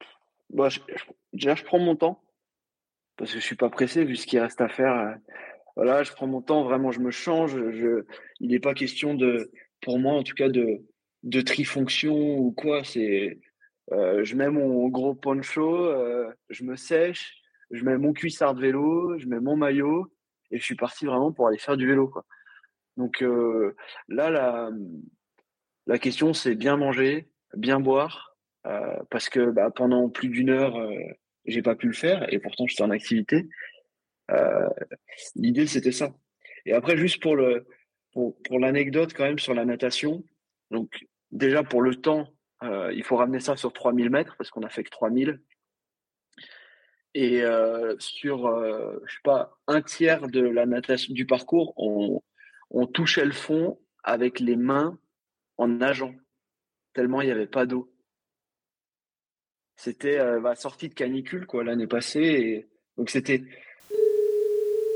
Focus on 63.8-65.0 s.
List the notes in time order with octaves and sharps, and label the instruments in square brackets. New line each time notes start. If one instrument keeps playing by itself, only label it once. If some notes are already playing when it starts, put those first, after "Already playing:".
[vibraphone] G#4 A4